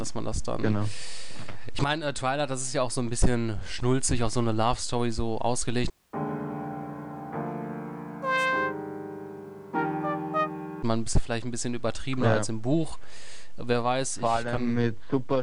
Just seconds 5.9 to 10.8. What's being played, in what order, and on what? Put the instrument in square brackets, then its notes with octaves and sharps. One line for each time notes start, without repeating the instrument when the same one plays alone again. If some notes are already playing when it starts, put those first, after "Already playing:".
[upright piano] F1 D#2 D3 G#3
D2 D3 F3 A#3
[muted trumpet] C5
[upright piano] G#2 D#3 G3
[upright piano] F2 D#3 G3 [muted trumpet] A#4
[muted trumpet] D5
D#5